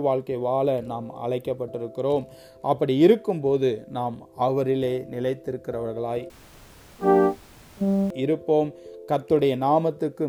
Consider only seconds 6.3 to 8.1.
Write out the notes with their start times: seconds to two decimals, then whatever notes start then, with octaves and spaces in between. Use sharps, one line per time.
6.99 F#3 A#3 D4 G4
7.79 G3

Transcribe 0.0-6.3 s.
வாழ்க்கை வாழ நாம் அழைக்கப்பட்டிருக்கிறோம். அப்படி இருக்கும்போது நாம் அவரிலே நிலைத்திருக்கிறவர்களாய்